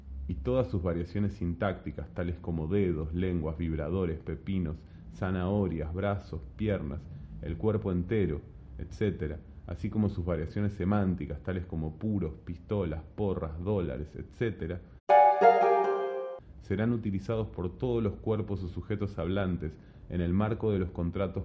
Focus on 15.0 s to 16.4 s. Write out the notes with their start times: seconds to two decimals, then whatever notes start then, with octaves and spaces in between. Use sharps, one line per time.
15.09 D5 F5 F#5 G#5
15.41 G#4 A#4 F5
15.61 G4 G5 G#5
15.84 C5